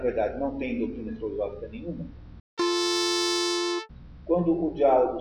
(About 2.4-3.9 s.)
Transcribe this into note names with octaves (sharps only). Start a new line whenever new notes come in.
F4 A4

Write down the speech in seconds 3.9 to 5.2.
quando o diálogo